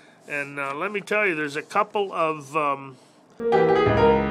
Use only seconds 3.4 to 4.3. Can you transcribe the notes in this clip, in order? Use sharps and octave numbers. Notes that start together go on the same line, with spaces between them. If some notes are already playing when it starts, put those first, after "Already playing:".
Already playing: A#3
E3 G4
G4
G#4
C#2
A#4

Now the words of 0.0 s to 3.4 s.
And uh, let me tell you, there's a couple of um,